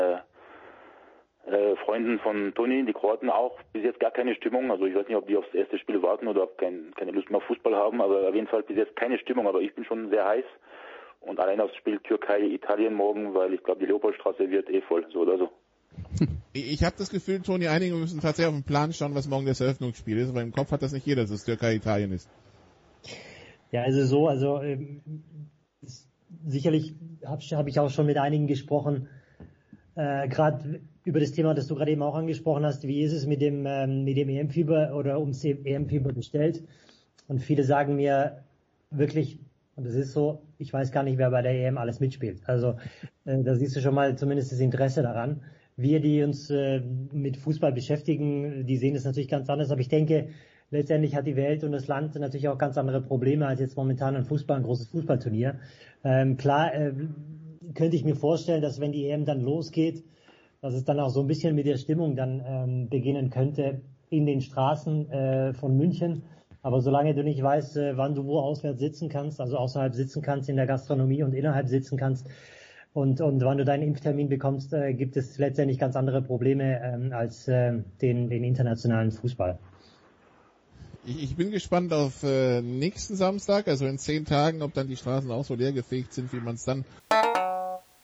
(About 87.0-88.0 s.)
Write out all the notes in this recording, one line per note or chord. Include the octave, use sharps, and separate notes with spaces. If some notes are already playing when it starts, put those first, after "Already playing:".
A3
A#3
F#3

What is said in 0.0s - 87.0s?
äh, äh, Freunden von Toni, die Kroaten auch, bis jetzt gar keine Stimmung. Also ich weiß nicht, ob die aufs erste Spiel warten oder ob kein, keine Lust mehr auf Fußball haben, aber auf jeden Fall bis jetzt keine Stimmung, aber ich bin schon sehr heiß und allein aufs Spiel Türkei, Italien morgen, weil ich glaube, die Leopoldstraße wird eh voll, so oder so. Ich habe das Gefühl, Toni, einige müssen tatsächlich auf den Plan schauen, was morgen das Eröffnungsspiel ist, aber im Kopf hat das nicht jeder, dass es Türkei-Italien ist. Ja, also so, also ähm, sicherlich habe hab ich auch schon mit einigen gesprochen, äh, gerade über das Thema, das du gerade eben auch angesprochen hast, wie ist es mit dem ähm, mit dem EM-Fieber oder ums EM-Fieber bestellt? Und viele sagen mir wirklich, und das ist so, ich weiß gar nicht, wer bei der EM alles mitspielt. Also äh, da siehst du schon mal zumindest das Interesse daran. Wir, die uns äh, mit Fußball beschäftigen, die sehen das natürlich ganz anders. Aber ich denke, letztendlich hat die Welt und das Land natürlich auch ganz andere Probleme als jetzt momentan ein Fußball, ein großes Fußballturnier. Ähm, klar äh, könnte ich mir vorstellen, dass wenn die EM dann losgeht, dass es dann auch so ein bisschen mit der Stimmung dann ähm, beginnen könnte in den Straßen äh, von München. Aber solange du nicht weißt, äh, wann du wo auswärts sitzen kannst, also außerhalb sitzen kannst in der Gastronomie und innerhalb sitzen kannst, und, und wann du deinen Impftermin bekommst, äh, gibt es letztendlich ganz andere Probleme ähm, als äh, den, den internationalen Fußball. Ich, ich bin gespannt auf äh, nächsten Samstag, also in zehn Tagen, ob dann die Straßen auch so leergefegt sind, wie man es dann